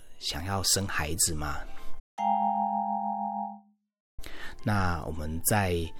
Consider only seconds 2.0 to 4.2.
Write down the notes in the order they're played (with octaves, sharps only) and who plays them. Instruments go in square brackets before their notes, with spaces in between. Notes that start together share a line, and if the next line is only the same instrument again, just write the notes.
[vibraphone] G#3 F5 G5 G#5 A#5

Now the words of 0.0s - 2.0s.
想要生孩子吗？